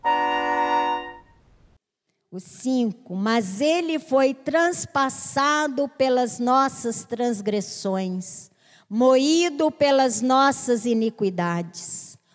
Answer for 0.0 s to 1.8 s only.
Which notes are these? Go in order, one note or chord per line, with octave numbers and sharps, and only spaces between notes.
B3 D4 F4 A#5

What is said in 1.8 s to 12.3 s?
O cinco, mas ele foi transpassado pelas nossas transgressões, moído pelas nossas iniquidades.